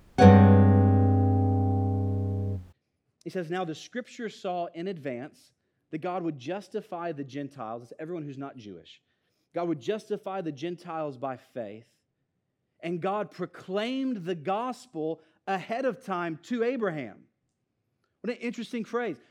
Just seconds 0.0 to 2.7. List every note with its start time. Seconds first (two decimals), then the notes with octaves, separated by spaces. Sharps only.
0.18 G2 G#3 C4 B4 C#5 F#5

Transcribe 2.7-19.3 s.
He says, Now the scripture saw in advance that God would justify the Gentiles, it's everyone who's not Jewish. God would justify the Gentiles by faith. And God proclaimed the gospel ahead of time to Abraham. What an interesting phrase.